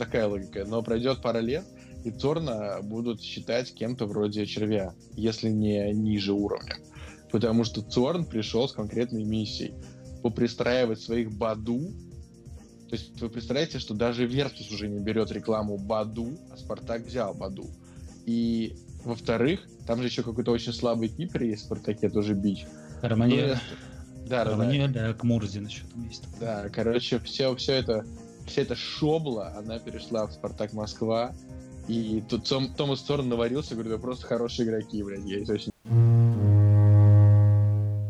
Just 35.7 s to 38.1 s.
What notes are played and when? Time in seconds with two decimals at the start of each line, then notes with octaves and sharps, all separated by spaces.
35.88 A#2
36.39 G#2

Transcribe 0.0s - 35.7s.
такая логика. Но пройдет пара лет, и Цорна будут считать кем-то вроде червя, если не ниже уровня. Потому что Цорн пришел с конкретной миссией. Попристраивать своих Баду. То есть вы представляете, что даже Вертус уже не берет рекламу Баду, а Спартак взял Баду. И во-вторых, там же еще какой-то очень слабый кипер есть в Спартаке, тоже бич. Романье. Ну, да, да, Романье, да, к Мурзин еще там есть. Да, короче, все, все это, вся эта шобла, она перешла в Спартак Москва. И тут Том, Томас Торн наварился, говорит, вы просто хорошие игроки, блядь, я здесь вообще